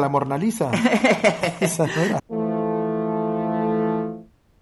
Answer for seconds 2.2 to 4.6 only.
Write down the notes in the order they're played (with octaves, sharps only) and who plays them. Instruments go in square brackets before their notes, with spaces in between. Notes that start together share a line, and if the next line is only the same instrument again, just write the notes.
[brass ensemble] E3 F3 A3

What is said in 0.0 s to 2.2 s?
la Morna Lisa? Esa no era.